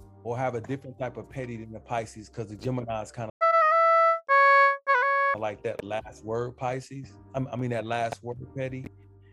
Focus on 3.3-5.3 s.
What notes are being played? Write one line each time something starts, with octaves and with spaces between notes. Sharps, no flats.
E5
E5
D#5
E5
C#5
C#5
B4
C#5